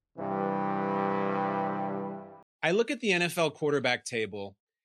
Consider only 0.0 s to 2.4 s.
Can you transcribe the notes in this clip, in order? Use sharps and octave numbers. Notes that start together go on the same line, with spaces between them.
G2 C3 E3 G3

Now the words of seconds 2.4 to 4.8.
I look at the NFL quarterback table,